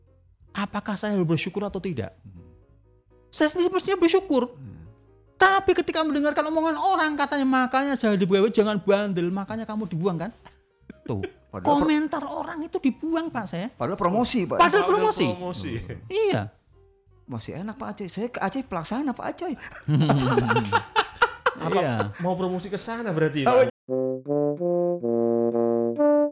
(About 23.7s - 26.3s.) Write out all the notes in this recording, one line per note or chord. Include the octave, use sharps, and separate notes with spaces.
C3
D3
F3
A#2
A#2
D4